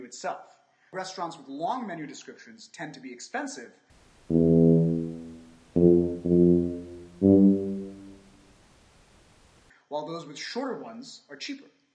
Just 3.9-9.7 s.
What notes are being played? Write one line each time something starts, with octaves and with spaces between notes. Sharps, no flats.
E2
F2
F2
G2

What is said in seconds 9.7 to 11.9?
while those with shorter ones are cheaper.